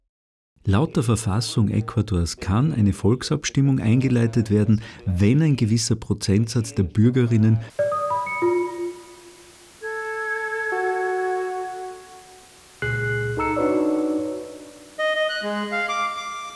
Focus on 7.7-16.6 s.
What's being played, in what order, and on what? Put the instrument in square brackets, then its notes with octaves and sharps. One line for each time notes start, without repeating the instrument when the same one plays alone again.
[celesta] D5
D#6
B5
C#7
F4
[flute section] A4 G#6
[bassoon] F#4
[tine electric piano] C#2 A#2 G#4 F#6 C7
D#4 A4 A#5 E6 C#7
D4 D#4 F#4 B4 C#5 D5
[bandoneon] D#5
D#5
F#6
G#3
F5
D6
D6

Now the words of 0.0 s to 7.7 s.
Laut der Verfassung Ecuadors kann eine Volksabstimmung eingeleitet werden, wenn ein gewisser Prozentsatz der Bürgerinnen